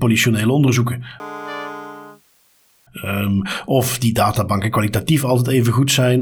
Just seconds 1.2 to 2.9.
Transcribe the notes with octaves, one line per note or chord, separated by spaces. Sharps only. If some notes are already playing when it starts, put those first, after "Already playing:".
Already playing: D3 G#3
D5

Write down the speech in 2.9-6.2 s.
Um, of die databanken kwalitatief altijd even goed zijn.